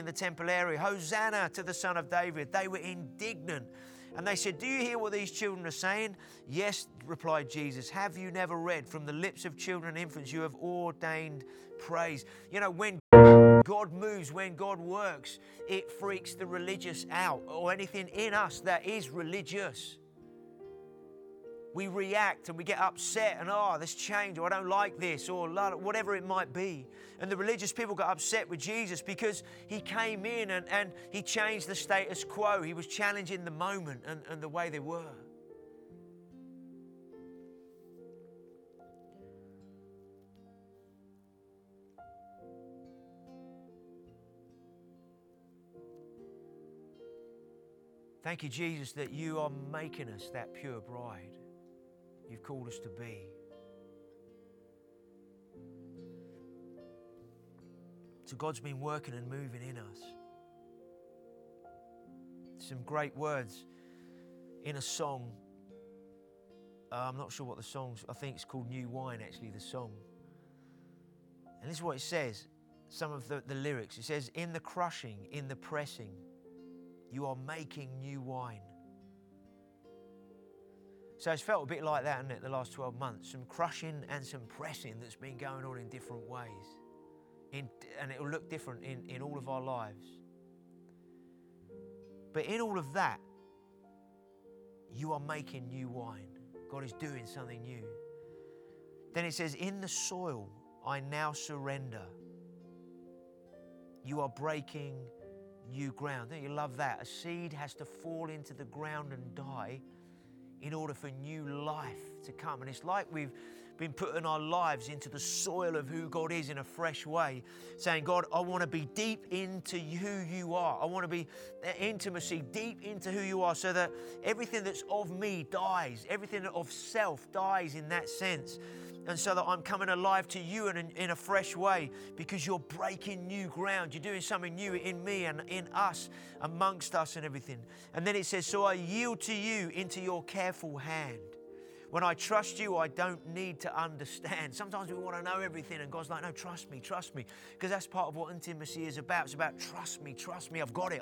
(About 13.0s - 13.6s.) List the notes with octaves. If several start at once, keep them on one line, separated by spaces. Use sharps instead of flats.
A#2 A#4